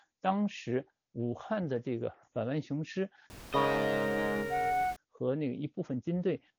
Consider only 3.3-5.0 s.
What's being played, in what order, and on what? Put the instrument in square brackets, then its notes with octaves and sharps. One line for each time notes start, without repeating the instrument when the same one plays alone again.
[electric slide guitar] G#2 D#5 [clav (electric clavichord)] C#3 [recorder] A#4
[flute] F#5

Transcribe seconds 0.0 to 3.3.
当时武汉的这个百万雄师